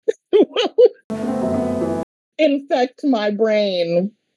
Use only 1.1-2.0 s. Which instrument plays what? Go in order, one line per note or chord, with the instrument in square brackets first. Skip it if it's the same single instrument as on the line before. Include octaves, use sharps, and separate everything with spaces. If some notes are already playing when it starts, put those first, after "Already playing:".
Already playing: [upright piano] G1 [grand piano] A3
[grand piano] B3
C4
[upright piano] F#2
[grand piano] B3
[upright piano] E3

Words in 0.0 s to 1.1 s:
will